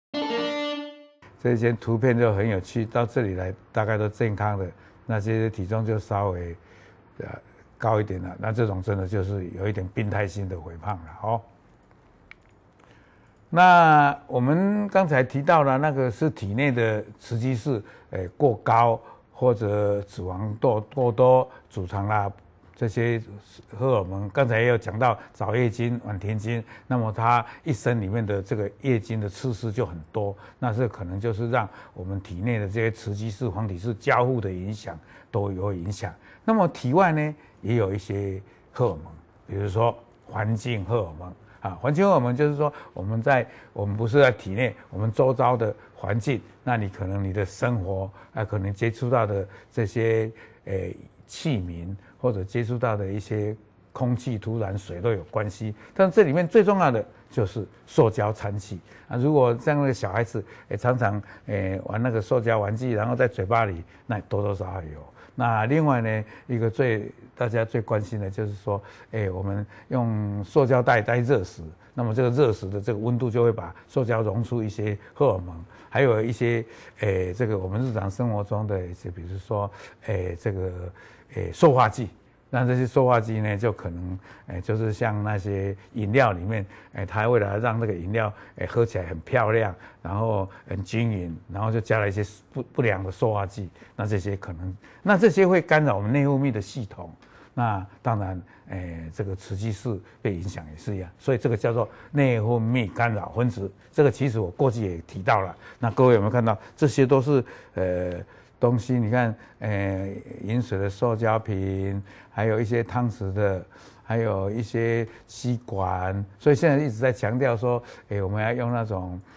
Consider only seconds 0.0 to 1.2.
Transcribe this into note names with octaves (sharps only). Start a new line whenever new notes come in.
D4
A4
A#3
D4